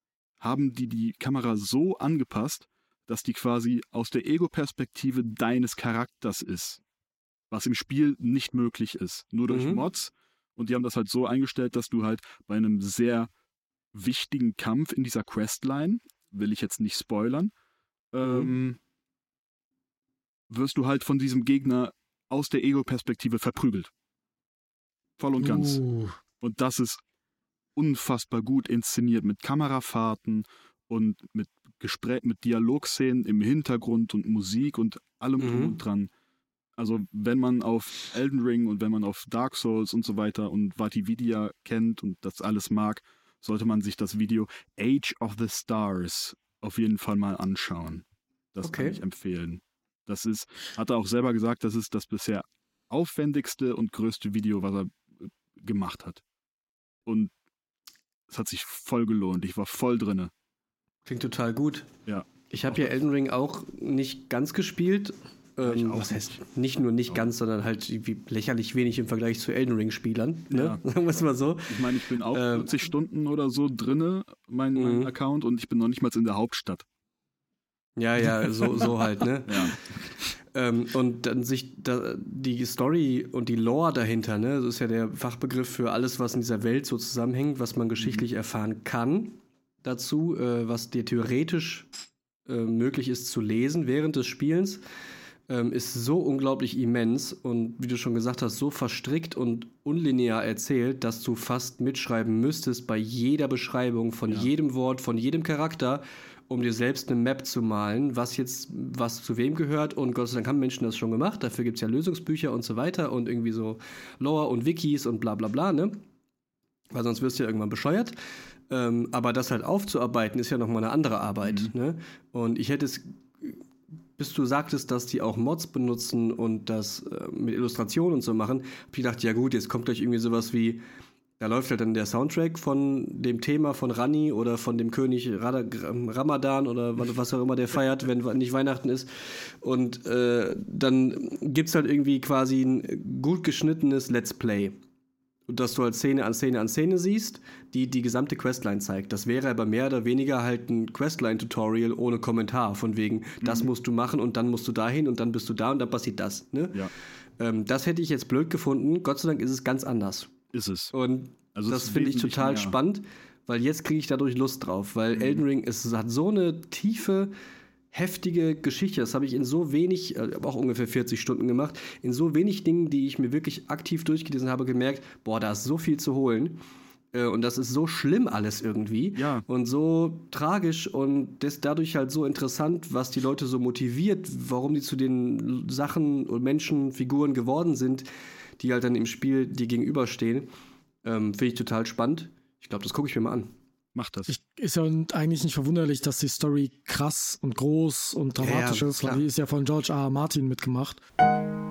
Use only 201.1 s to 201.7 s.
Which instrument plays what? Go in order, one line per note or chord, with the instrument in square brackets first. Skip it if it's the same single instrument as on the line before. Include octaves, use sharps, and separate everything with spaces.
[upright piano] D#3 G#3 [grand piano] F#5